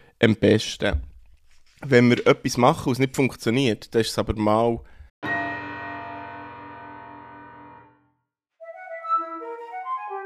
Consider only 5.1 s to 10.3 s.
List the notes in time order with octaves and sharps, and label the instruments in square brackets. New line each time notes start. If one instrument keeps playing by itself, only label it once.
[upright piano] E1 G2 A#6
[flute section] E5
F#5
E5
E6
E4
A#4
A#5
F#5
C6
G#5
G4